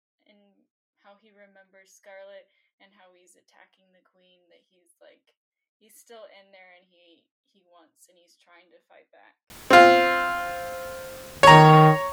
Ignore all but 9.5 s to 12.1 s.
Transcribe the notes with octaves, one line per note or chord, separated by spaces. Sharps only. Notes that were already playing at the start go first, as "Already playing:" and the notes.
C4 F4
D#3 C#5 A#5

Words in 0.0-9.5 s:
and how he remembers Scarlet and how he's attacking the queen that he's like he's still in there and he he wants and he's trying to fight back.